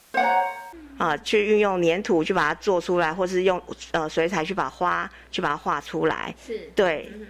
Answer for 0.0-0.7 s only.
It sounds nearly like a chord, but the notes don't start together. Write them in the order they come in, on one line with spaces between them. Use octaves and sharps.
C5 F#5 C#5 A#5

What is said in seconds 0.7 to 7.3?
啊，去运用粘土去把它做出来，或是用呃水彩去把花去把它画出来。是，对，